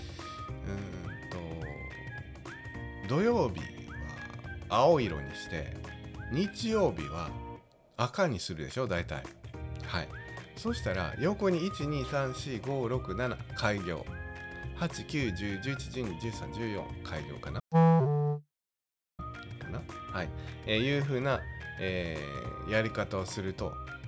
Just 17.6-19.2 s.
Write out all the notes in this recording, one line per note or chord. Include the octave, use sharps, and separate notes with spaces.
E3
C3
D3